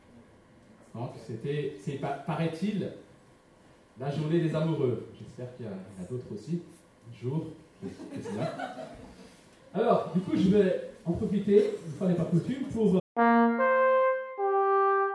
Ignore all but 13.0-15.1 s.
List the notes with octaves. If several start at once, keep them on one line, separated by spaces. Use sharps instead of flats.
A#3
C5
G4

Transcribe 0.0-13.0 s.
Donc, c'était, paraît-il, la journée des amoureux. J'espère qu'il y, a, d'autres aussi. Jour, c'est là. Alors, du coup, je vais en profiter, une fois n'est pas coutume, pour